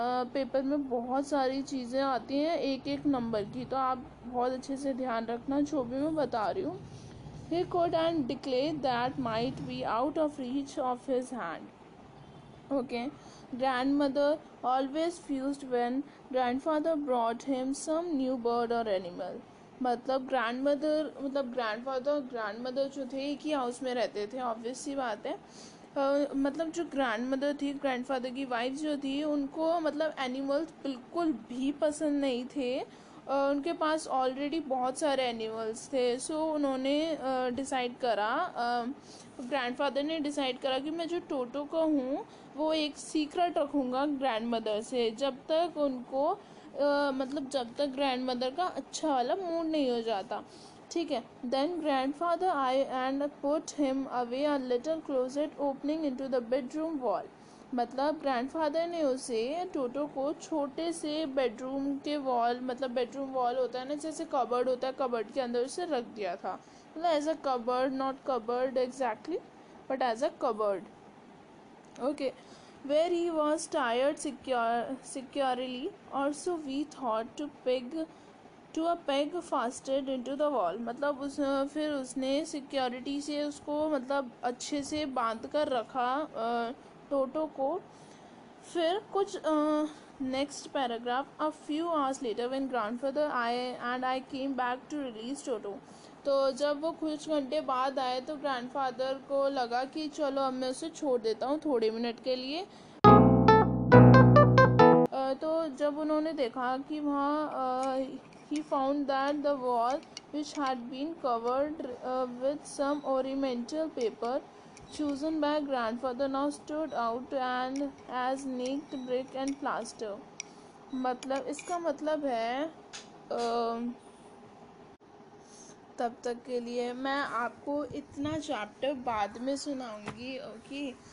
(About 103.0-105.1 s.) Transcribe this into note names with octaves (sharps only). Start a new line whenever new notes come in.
B1 B2 A3 C4 G#4
A4
B1 B2 A3 C4 B4
C5
D5
C5
E3 B3 A4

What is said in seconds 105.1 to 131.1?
तो जब उन्होंने देखा कि वहाँ he found that the wall which had been covered uh, with some ornamental paper chosen by grandfather now stood out and as naked brick and plaster मतलब इसका मतलब है तब तक के लिए मैं आपको इतना चैप्टर बाद में सुनाऊँगी ओके